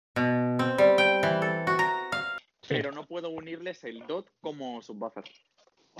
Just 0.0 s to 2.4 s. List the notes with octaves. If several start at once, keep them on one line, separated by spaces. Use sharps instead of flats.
B2
C4
G3
G5
E3
A4
F#4
A#5
F5